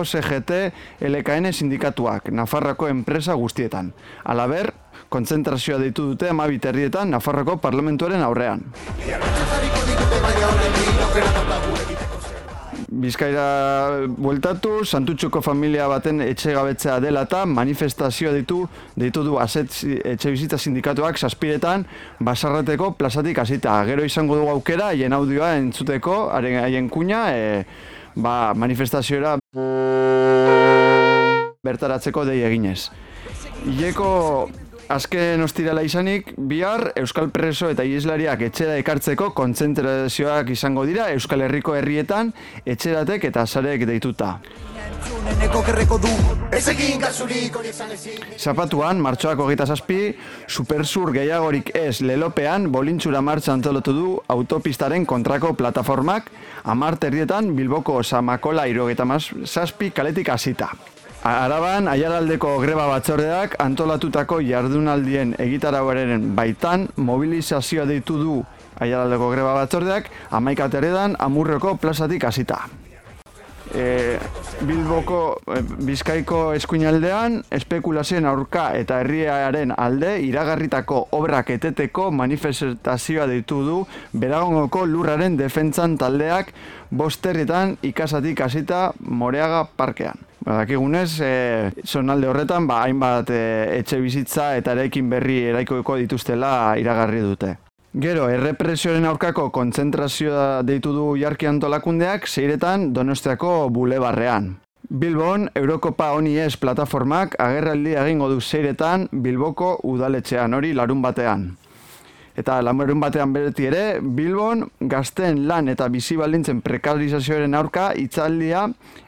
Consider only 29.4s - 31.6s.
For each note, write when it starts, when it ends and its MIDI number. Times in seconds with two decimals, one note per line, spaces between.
29.55 31.47 48
30.48 31.47 70